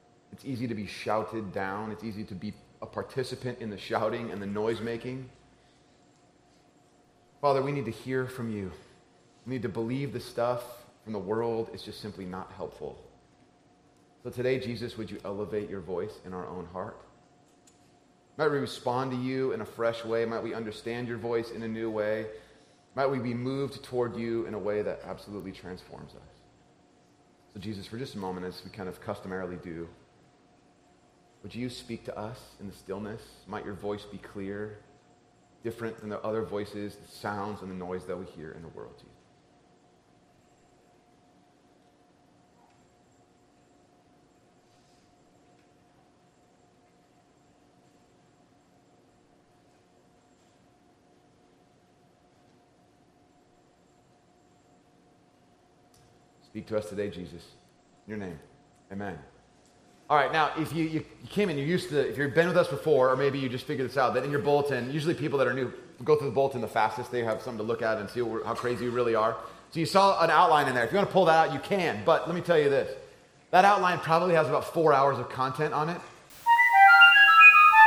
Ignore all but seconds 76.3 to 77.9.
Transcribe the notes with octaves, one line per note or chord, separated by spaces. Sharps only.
A#5
B6
G5
F6
F7
G#6
E6
D#7
D#6
A5